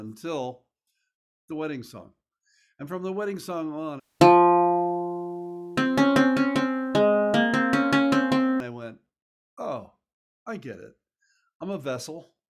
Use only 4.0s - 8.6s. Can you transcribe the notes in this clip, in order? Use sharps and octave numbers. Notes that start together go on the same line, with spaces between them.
F3
C4
C#4
C4
C#4
C4
G#3
A#3
C4
C#4
C#4
C4
C4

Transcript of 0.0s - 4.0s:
until the wedding song. And from the wedding song on,